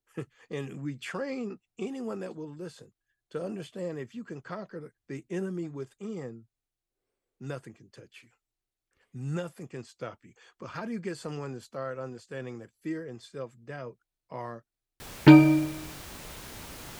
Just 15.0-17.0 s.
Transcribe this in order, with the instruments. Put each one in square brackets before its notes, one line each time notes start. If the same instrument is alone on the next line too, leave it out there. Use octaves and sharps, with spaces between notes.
[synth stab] D3 D#4 D7